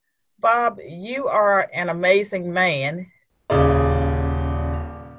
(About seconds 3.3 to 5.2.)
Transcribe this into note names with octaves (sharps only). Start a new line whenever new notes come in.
D#1 C#3 G#4 D5